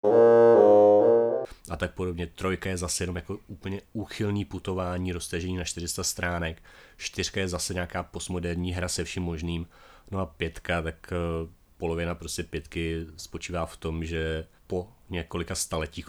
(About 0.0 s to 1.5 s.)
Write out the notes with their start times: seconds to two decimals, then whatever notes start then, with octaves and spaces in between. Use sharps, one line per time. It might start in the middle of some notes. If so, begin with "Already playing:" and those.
0.04 G#2
0.10 A#2
0.55 G#2
1.00 A#2
1.30 C3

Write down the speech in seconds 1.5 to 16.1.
a tak podobně. Trojka je zase jenom jako úplně úchylný putování, roztažení na 400 stránek. Čtyřka je zase nějaká postmoderní hra se vším možným. No a pětka, tak eh, polovina prostě pětky spočívá v tom, že po několika staletích